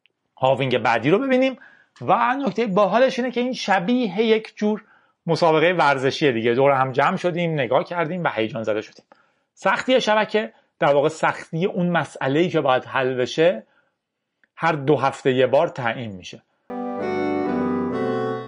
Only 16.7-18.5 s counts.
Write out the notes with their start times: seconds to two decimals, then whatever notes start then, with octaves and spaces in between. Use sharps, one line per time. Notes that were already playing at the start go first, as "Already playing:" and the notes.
Already playing: G3 B3 G4
16.97 G2 D3 A3 D4 F#4
17.43 F#2 E3 G3 B3
17.89 B2 A3 C4 F#4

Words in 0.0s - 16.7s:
هاوینگ بعدی رو ببینیم. و نکته باحالش اینه که این شبیه یک جور مسابقه ورزشی دیگه. دور هم جمع شدیم نگاه کردیم و هیجان زده شدیم. سختی شبکه در واقع سختی اون مسئله که باید حل بشه هر دو هفته یه بار تعیین میشه.